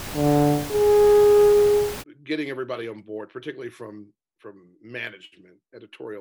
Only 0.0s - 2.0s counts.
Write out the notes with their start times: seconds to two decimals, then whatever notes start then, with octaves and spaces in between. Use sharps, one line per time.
0.15 D3
0.72 G#4